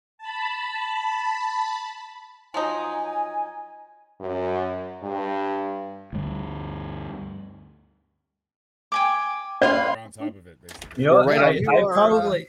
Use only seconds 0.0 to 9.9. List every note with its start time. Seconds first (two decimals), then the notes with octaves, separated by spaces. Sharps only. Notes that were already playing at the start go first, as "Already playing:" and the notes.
0.18 A5 B5
2.54 F3 F#3 D#4 G#5
4.20 F#2
5.03 G2
6.13 D2 G2
8.92 G5 G#5 D6
9.62 B4 D5 F5 C6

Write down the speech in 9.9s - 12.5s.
on top of it, basically. You know, Right I, you I are, probably,